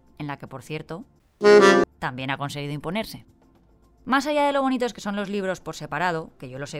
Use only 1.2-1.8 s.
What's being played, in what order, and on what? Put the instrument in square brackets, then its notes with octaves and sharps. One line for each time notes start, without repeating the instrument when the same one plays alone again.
[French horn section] C#3 F3 C4 F4 [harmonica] G#3
[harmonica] G3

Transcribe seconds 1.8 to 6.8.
también ha conseguido imponerse. Más allá de lo bonitos que son los libros por separado, que yo los he